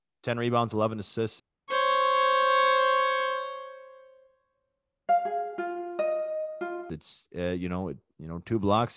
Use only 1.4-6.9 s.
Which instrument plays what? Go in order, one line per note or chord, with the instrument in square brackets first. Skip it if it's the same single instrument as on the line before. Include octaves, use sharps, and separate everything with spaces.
[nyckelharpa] C5 C#5
[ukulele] F5
G#4
F4
D#5
F4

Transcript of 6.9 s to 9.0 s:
It's uh, you know, it, you know, two blocks.